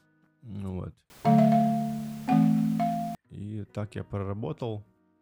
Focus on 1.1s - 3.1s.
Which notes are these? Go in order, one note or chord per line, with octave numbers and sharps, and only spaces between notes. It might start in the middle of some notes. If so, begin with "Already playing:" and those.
D3 F#3 A3 F5
E5
F5
E3 A3 C4 F#5
F5